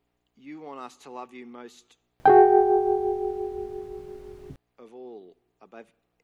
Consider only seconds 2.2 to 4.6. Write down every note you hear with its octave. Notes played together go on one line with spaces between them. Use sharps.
F#4 G#4 G5